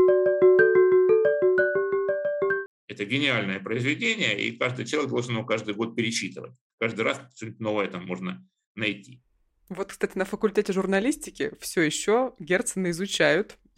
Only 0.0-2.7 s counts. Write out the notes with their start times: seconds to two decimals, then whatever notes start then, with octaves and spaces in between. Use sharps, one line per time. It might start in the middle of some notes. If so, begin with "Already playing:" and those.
Already playing: F#4
0.08 D5
0.26 D5
0.42 F#4
0.59 A4 G6
0.75 F#4
0.92 F#4
1.09 A4
1.25 D5
1.42 F#4
1.58 D5 F#6
1.75 G4
1.92 G4
2.09 D5
2.25 D5
2.42 G4
2.50 G6